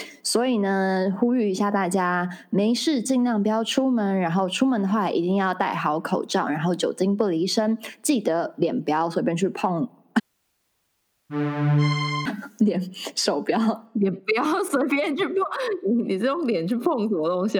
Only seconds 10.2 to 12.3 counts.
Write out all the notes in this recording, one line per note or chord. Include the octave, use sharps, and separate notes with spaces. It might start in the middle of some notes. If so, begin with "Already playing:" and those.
D3
C6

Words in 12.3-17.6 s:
脸手不要，也不要 随便去碰。你你是用脸去碰什么东西？